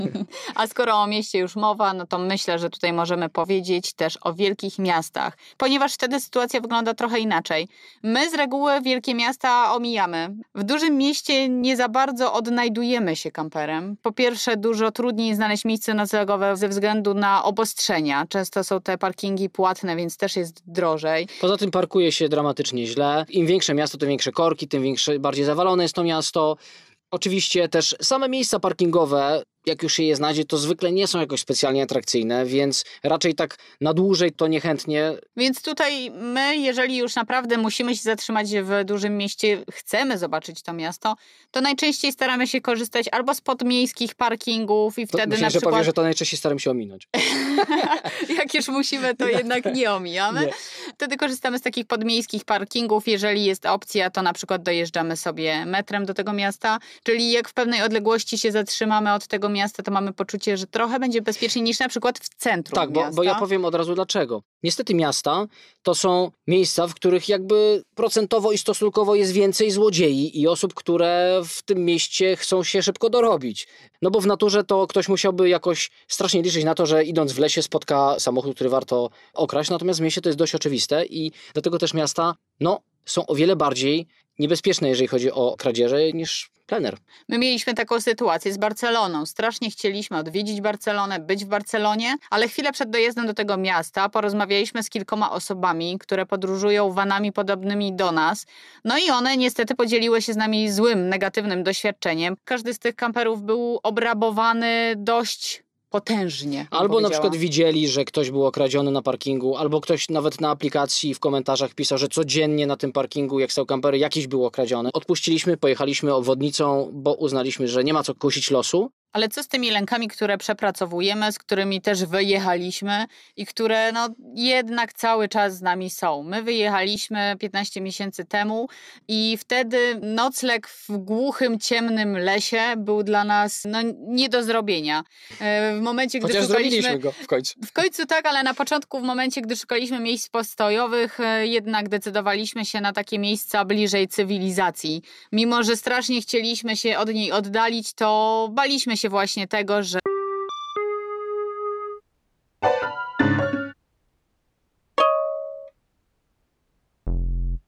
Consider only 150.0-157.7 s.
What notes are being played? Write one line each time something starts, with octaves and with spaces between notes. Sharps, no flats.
G4
D6
G#4
B4 C5 D5 F#5 A5
B5 F6
G#2 C#3 D4 F#6 A6
C#5 F6
C#4
C#5 D#5
F1